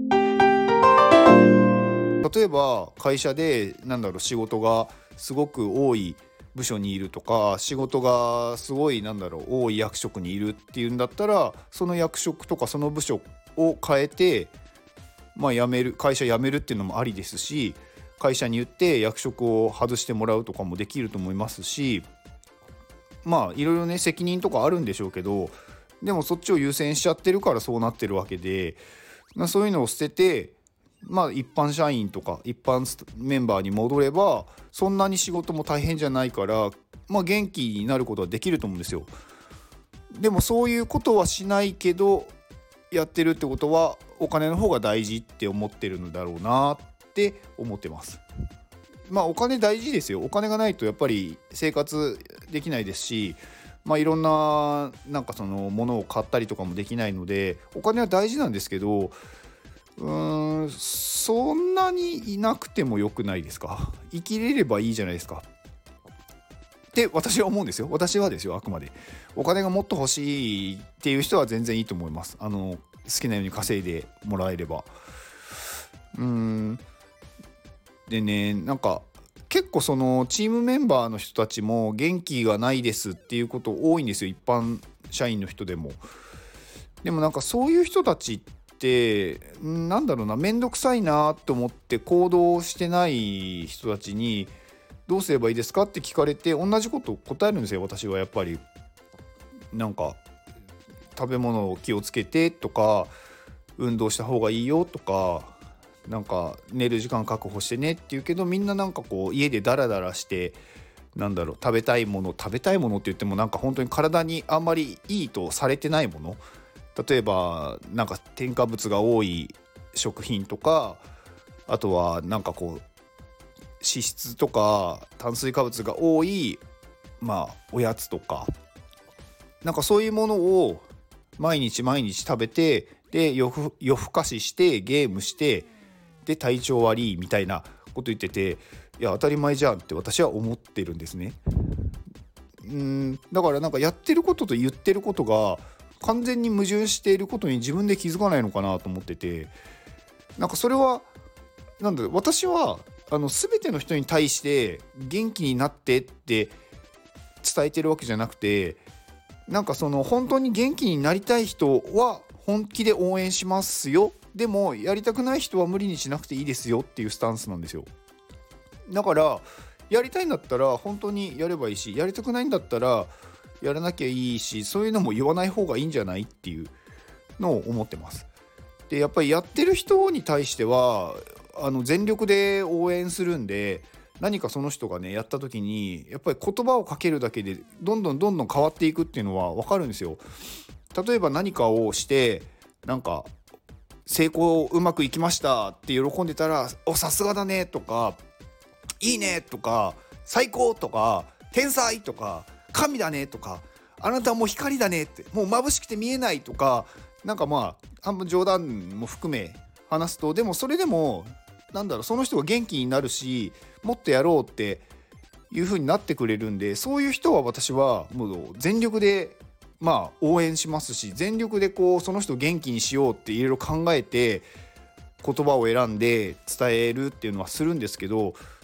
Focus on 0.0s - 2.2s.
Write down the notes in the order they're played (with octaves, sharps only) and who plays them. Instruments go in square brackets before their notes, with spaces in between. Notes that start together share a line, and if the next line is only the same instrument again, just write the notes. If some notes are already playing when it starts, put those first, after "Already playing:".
Already playing: [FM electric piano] A3 C4
[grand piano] G4 G5
G4 G5
A#4 A#5
C5 C6
D5 D6
E4 E5
[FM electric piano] A#2 G3 A#3 D4 F4 [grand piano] C5 C6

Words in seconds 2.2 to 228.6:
例えば会社でなんだろう仕事がすごく多い部署にいるとか仕事がすごいなんだろう多い役職にいるっていうんだったらその役職とかその部署を変えて、まあ、辞める会社辞めるっていうのもありですし会社に言って役職を外してもらうとかもできると思いますしまあいろいろね責任とかあるんでしょうけどでもそっちを優先しちゃってるからそうなってるわけでそういうのを捨ててまあ一般社員とか一般メンバーに戻ればそんなに仕事も大変じゃないからまあ元気になることはできると思うんですよ。でもそういうことはしないけどやってるってことはお金の方が大事って思ってるのだろうなって思ってます。まあお金大事ですよ。お金がないとやっぱり生活できないですし、まあいろんななんかそのものを買ったりとかもできないのでお金は大事なんですけどうーんそんなにいなくてもよくないですか？生きれればいいじゃないですかって私は思うんですよ。私はですよあくまで。お金がもっと欲しいっていう人は全然いいと思います。あの好きなように稼いでもらえれば。うん。でねなんか結構そのチームメンバーの人たちも元気がないですっていうこと多いんですよ。一般社員の人でも。でもなんかそういう人たちってなんだろうな面倒くさいなと思って行動してない人たちにどうすればいいですかって聞かれて同じこと答えるんですよ私はやっぱり。なんか食べ物を気をつけてとか運動した方がいいよとかなんか寝る時間確保してねって言うけどみんななんかこう家でダラダラしてなんだろう食べたいもの食べたいものって言ってもなんか本当に体にあんまりいいとされてないもの例えばなんか添加物が多い食品とかあとはなんかこう脂質とか炭水化物が多いまあおやつとかなんかそういうものを毎日毎日食べてで夜更かししてゲームしてで体調悪いみたいなこと言ってていや当たり前じゃんって私は思ってるんですね。うんだからなんかやってることと言ってることが完全に矛盾していることに自分で気づかないのかなと思っててなんかそれはなんだ私はあの全ての人に対して元気になってって伝えてるわけじゃなくてなんかその本当に元気になりたい人は本気で応援しますよ。でもやりたくない人は無理にしなくていいですよっていうスタンスなんですよ。だからやりたいんだったら本当にやればいいしやりたくないんだったらやらなきゃいいしそういうのも言わない方がいいんじゃないっていうのを思ってます。でやっぱりやってる人に対してはあの全力で応援するんで何かその人がねやった時にやっぱり言葉をかけるだけでどんどんどんどん変わっていくっていうのは分かるんですよ。例えば何かをしてなんか成功うまくいきましたって喜んでたら「おさすがだね」とか「いいね」とか「最高」とか「天才」とか「神だね」とか「あなたもう光だね」ってもう眩しくて見えないとかなんかまあ半分冗談も含め話すとでもそれでもなんだろうその人が元気になるしもっとやろうっていう風になってくれるんでそういう人は私はもう全力でまあ応援しますし全力でこうその人を元気にしようっていろいろ考えて言葉を選んで伝えるっていうのはするんですけど